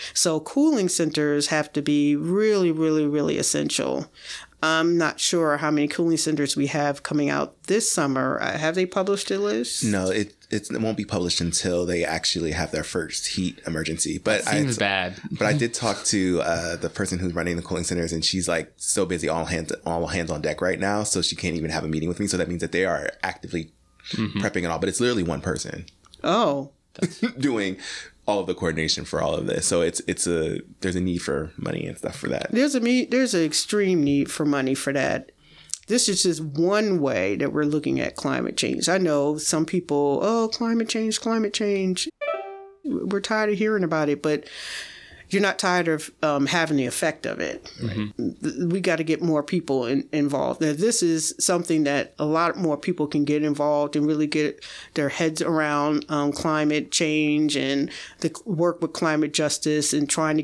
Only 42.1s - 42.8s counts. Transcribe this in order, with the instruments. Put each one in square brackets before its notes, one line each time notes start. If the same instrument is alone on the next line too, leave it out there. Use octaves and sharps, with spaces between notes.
[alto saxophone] D5
E5
G4